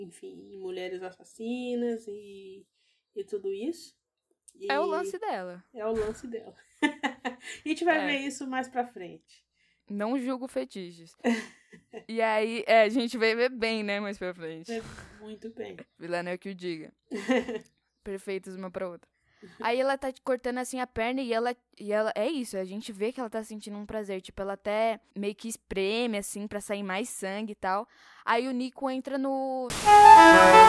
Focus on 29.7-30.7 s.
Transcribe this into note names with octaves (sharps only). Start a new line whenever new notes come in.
G#4
A5
E4
F#3
A4